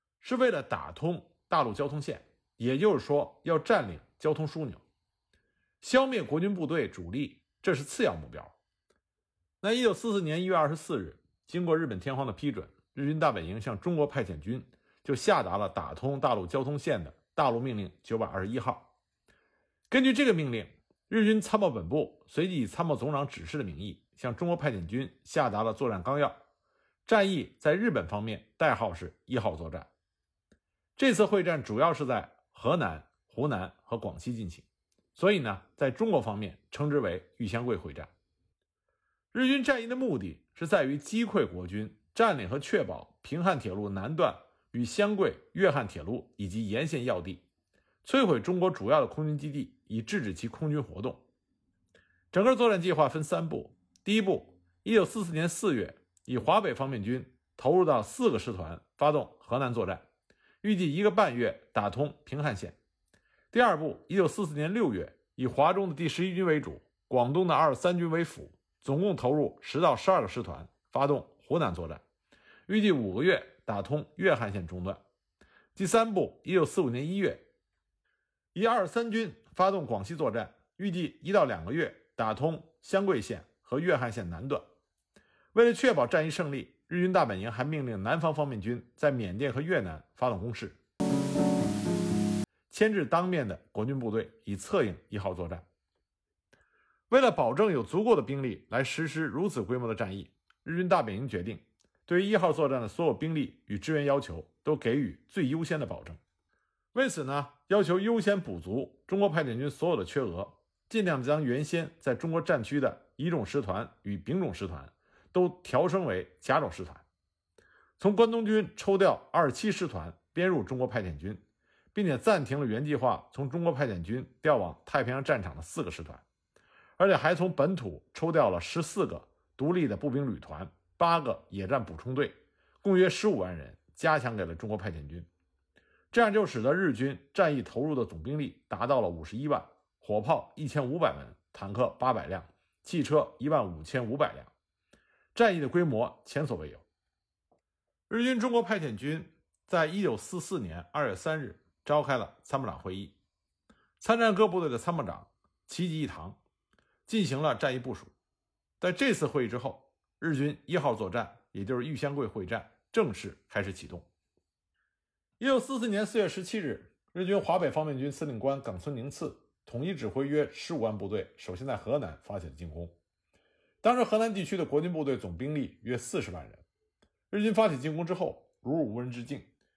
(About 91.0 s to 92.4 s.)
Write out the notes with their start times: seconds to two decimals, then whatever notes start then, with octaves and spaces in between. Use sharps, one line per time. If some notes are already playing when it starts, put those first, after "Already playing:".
Already playing: C#3 F#3 A3 D4
91.10 C#3
91.35 F#3 A3 D4
91.60 G#2
91.85 F3 G#3
92.10 G#2